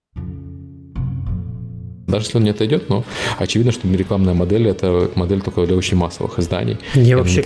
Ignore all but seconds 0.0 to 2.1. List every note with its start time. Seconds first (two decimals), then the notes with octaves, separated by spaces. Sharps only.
0.16 F2 C#3
0.95 F#2 C3
1.26 F2 A#2